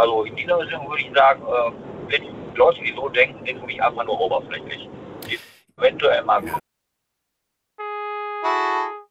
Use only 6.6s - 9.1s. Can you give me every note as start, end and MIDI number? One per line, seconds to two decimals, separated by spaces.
7.80 9.01 68
8.44 8.85 64
8.44 8.85 66
8.44 8.85 69